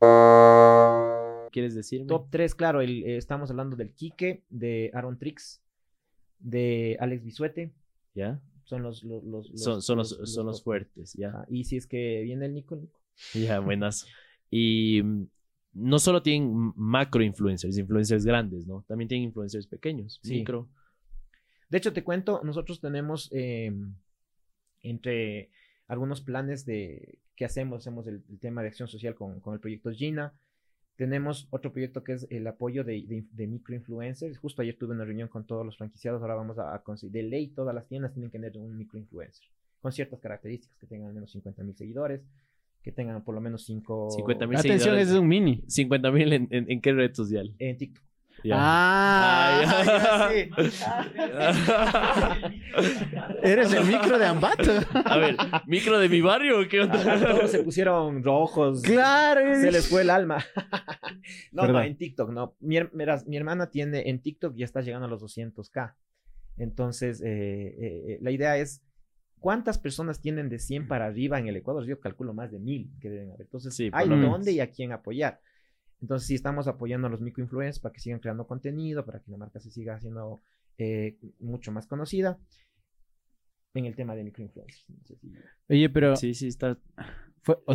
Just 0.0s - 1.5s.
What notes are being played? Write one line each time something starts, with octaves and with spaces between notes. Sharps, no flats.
A#2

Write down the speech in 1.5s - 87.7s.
quieres decirme. Top 3, claro. El, eh, estamos hablando del Quique, de Aaron Trix, de Alex Bisuete. ¿Ya? Son los, los, son, los, son los, fuertes, ya. y si es que viene el Nico, Nico. Ya, buenas. y mm, no solo tienen macro influencers, influencers grandes, ¿no? También tienen influencers pequeños, micro. De hecho, te cuento, nosotros tenemos em, entre algunos planes de qué hacemos. Hacemos el, tema de acción social con, el proyecto Gina. Tenemos otro proyecto que es el apoyo de, de, microinfluencers. Justo ayer tuve una reunión con todos los franquiciados. Ahora vamos a, conseguir. De ley, todas las tiendas tienen que tener un microinfluencer con ciertas características, que tengan al menos 50 mil seguidores, que tengan por lo menos 5... 50 mil Atención, ese es un mini. 50 mil en, en, qué red social? En TikTok. Ah, Eres el micro de Ambato. A ver, ¿micro de mi barrio? ¿Qué onda? Todos se pusieron rojos. Claro. Se les fue el alma. no, no, en TikTok, no. Mi, mi, hermana tiene en TikTok ya está llegando a los 200k. Entonces, eh, eh, eh, la idea es ¿Cuántas personas tienen de 100 para arriba en el Ecuador? Yo calculo más de mil que deben haber. Entonces, sí, hay dónde y a quién apoyar. Entonces sí estamos apoyando a los microinfluencers para que sigan creando contenido, para que la marca se siga haciendo eh, mucho más conocida en el tema de microinfluencers. Oye, pero... Sí, sí, está... o